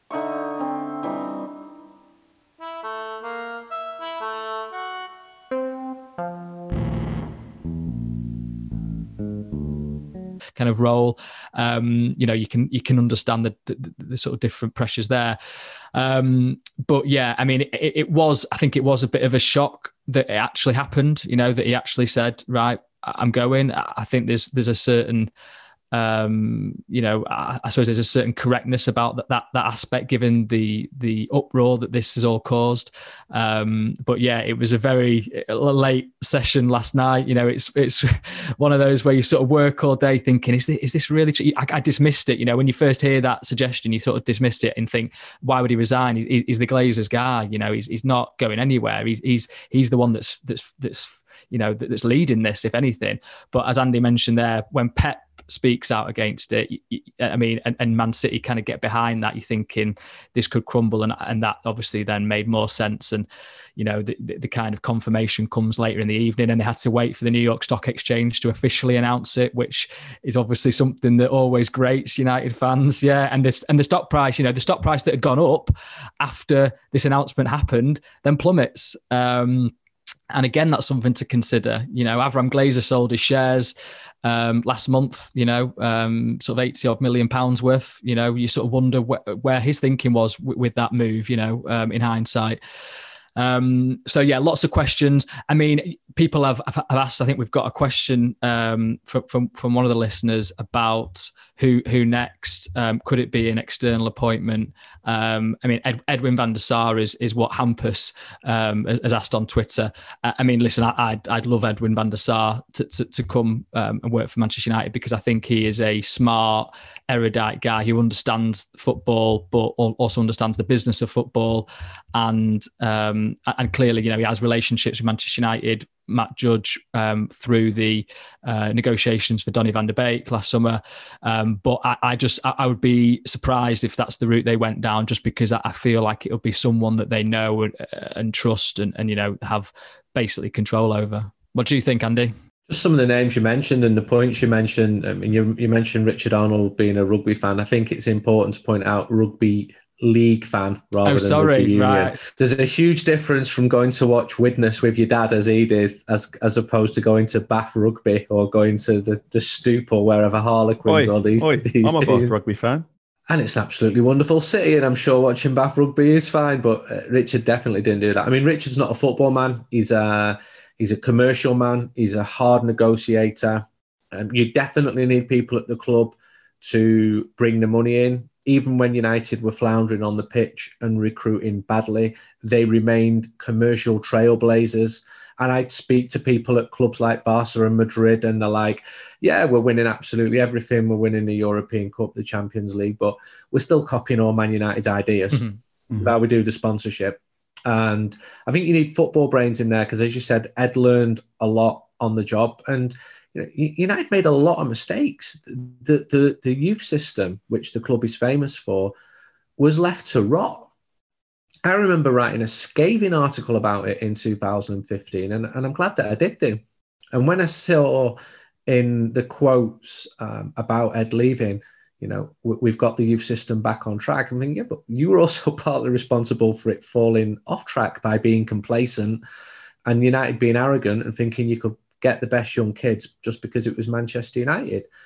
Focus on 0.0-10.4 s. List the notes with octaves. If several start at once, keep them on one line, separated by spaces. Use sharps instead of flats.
D3 D#4 E5 C#6
D3 C4
E3 G3 C4 D#4
E4
A3
A#3
E5
E4
A3
F#4
C4
F3
A#1 D#2 A2
E2
A#1
A1
G#2
D2
F#3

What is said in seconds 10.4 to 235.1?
kind of role. Um, you know you can you can understand the, the, the sort of different pressures there. Um, but yeah, I mean it, it was I think it was a bit of a shock that it actually happened. You know that he actually said right I'm going. I think there's there's a certain um, you know, I, I, suppose there's a certain correctness about that, that, that aspect, given the the uproar that this has all caused. Um, but yeah, it was a very late session last night. You know, it's it's one of those where you sort of work all day thinking, is this, is this really? True? I, I, dismissed it. You know, when you first hear that suggestion, you sort of dismissed it and think, why would he resign? He's, he's the Glazers guy. You know, he's he's not going anywhere. He's he's he's the one that's that's that's you know that's leading this, if anything. But as Andy mentioned there, when Pep speaks out against it. I mean, and, and, Man City kind of get behind that. You're thinking this could crumble, and and that obviously then made more sense. And you know, the, the, the kind of confirmation comes later in the evening, and they had to wait for the New York Stock Exchange to officially announce it, which is obviously something that always grates United fans. Yeah, and this and the stock price, you know, the stock price that had gone up after this announcement happened, then plummets. Um, and again, that's something to consider. You know, Avram Glazer sold his shares um, last month, you know, um, sort of 80 odd million pounds worth. You know, you sort of wonder wh- where his thinking was w- with that move, you know, um, in hindsight. Um, so yeah, lots of questions. I mean, people have, have asked. I think we've got a question um, from, from from one of the listeners about who who next. Um, could it be an external appointment? Um, I mean, Ed, Edwin van der Sar is is what Hampus um, has asked on Twitter. I mean, listen, I, would I'd love Edwin van der Sar to, to, to come um, and work for Manchester United because I think he is a smart, erudite guy who understands football, but also understands the business of football, and um, and clearly, you know, he has relationships with Manchester United Matt Judge um, through the uh, negotiations for Donny van der Beek last summer. Um, but I, I just I, I, would be surprised if that's the route they went down, just because I, I feel like it would be someone that they know and, and trust and, and you know have basically control over. What do you think, Andy? Just some of the names you mentioned and the points you mentioned. I mean, you, you mentioned Richard Arnold being a rugby fan. I think it's important to point out rugby league fan rather oh, than sorry, right. There's a huge difference from going to watch Widnes with your dad as he did, as as opposed to going to Bath Rugby or going to the, the Stoop or wherever Harlequins oi, or these. Oi, these I'm a Bath Rugby fan. And it's absolutely wonderful city, and I'm sure watching Bath rugby is fine. But uh, Richard definitely didn't do that. I mean, Richard's not a football man; he's a he's a commercial man. He's a hard negotiator. Um, you definitely need people at the club to bring the money in. Even when United were floundering on the pitch and recruiting badly, they remained commercial trailblazers. And I'd speak to people at clubs like Barca and Madrid, and they're like, yeah, we're winning absolutely everything. We're winning the European Cup, the Champions League, but we're still copying all Man United's ideas. Mm-hmm. How we do the sponsorship. And I think you need football brains in there because, as you said, Ed learned a lot on the job. And you know, United made a lot of mistakes. The, the, the youth system, which the club is famous for, was left to rot. I remember writing a scathing article about it in 2015, and, and I'm glad that I did do. And when I saw in the quotes um, about Ed leaving, you know, we've got the youth system back on track. I'm thinking, yeah, but you were also partly responsible for it falling off track by being complacent and United being arrogant and thinking you could get the best young kids just because it was Manchester United.